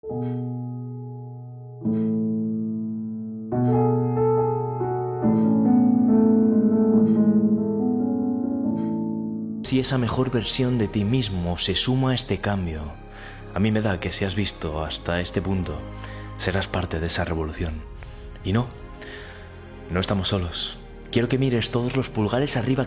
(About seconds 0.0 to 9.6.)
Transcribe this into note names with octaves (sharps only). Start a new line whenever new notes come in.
A4
B2 G#4
A2 E3
B2 F#4
A4
G#4
A4
G#4
F#4
A2 E3 D4
C#4
B3
A3
G#3
A3
A2 E3 G#3
G#3
G#3
A3
B3
C#4
B3
C#4
A2 E3 D4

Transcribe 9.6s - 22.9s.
si esa mejor versión de ti mismo se suma a este cambio. A mí me da que si has visto hasta este punto, serás parte de esa revolución. Y no, no estamos solos. Quiero que mires todos los pulgares arriba